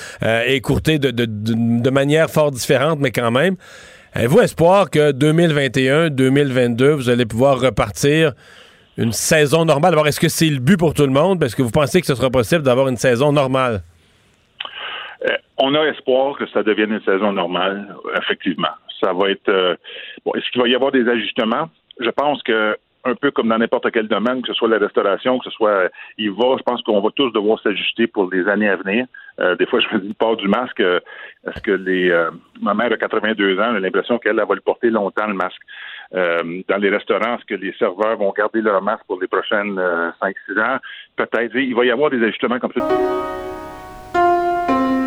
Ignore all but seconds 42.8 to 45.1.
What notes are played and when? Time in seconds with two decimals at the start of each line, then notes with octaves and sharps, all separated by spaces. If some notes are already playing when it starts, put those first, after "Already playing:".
Already playing: C#4 D#4
42.89 F#4
44.14 F4
44.68 C4